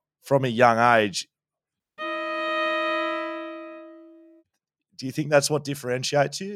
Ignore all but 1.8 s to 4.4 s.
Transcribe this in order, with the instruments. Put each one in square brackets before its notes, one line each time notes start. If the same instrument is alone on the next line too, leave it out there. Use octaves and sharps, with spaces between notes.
[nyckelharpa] E4 D#5